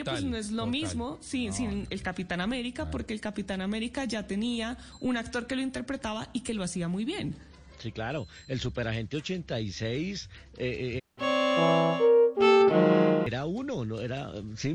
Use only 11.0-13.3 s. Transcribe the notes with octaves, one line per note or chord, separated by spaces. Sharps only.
C4 C#5 D5
E3
A#4
A#3 G4 A4
D#3 F3 F#3 G#3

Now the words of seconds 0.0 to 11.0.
pues no es lo total. mismo sin, sin el Capitán América, porque el Capitán América ya tenía un actor que lo interpretaba y que lo hacía muy bien. Sí, claro. El Superagente 86 eh, eh,